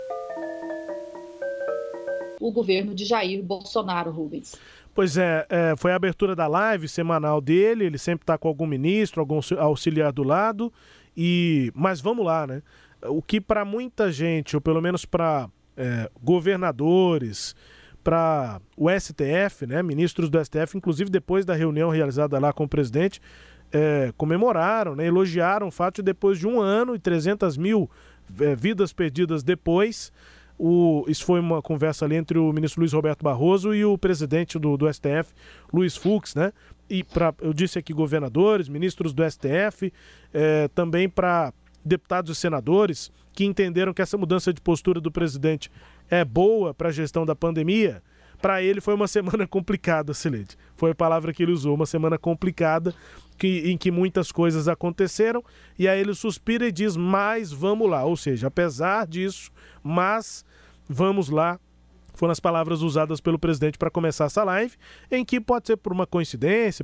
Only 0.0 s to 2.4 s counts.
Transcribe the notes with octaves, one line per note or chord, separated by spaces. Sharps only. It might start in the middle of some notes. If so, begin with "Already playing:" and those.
Already playing: C5
A4 F5
E5
E4
D#5
E5
E4
D#5
F4 D5
F4
C#5
C#5
A#4 D5
F4
C#5
F4